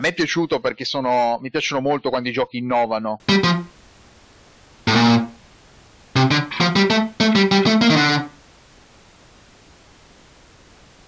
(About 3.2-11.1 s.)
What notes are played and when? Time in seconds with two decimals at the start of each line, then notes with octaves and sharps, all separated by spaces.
3.29 G3
3.44 F3
4.88 A2
4.96 A#2
6.16 C3
6.31 D3
6.61 F3
6.76 G3
6.90 A3
7.20 A3
7.35 G3
7.52 G3
7.66 A3
7.81 A#3
7.90 D#3
7.96 D3